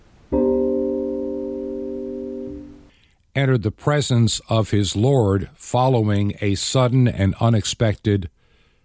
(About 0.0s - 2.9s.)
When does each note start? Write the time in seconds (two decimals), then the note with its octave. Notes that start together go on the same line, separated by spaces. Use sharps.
0.32 C#2 B3 D4 G4 C5 A#5